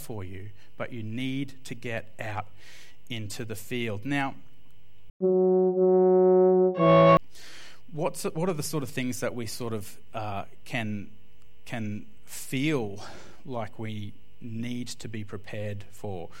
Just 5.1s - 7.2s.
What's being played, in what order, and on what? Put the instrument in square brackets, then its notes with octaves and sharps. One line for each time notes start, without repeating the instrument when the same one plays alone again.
[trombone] F#3
F#3
[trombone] E3 [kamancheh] C#5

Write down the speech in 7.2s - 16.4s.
what's what are the sort of things that we sort of uh, can can feel like we need to be prepared for?